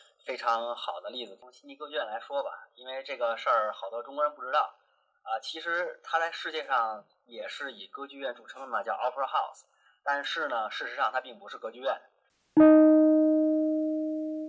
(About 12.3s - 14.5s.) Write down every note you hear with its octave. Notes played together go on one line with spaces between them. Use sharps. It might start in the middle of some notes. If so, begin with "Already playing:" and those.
D#4 D#5